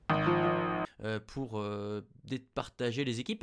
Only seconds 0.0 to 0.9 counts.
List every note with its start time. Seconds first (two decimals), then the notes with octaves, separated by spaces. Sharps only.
0.10 G#1
0.26 F3
0.44 F3